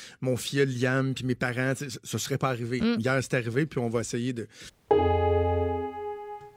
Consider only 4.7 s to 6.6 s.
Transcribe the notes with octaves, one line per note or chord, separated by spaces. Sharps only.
F2 G#4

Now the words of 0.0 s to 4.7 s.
mon filleul Liam, puis mes parents. Ça serait pas arrivé. Mm. Hier, c'est arrivé, puis on va essayer de,